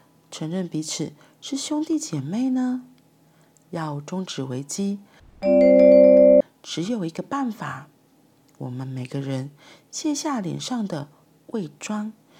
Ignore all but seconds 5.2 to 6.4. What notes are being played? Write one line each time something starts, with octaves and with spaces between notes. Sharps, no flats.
G3 C4 F4 D5
C5
D5
C5
D5
D5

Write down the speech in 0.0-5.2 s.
承认彼此是兄弟姐妹呢？要终止危机，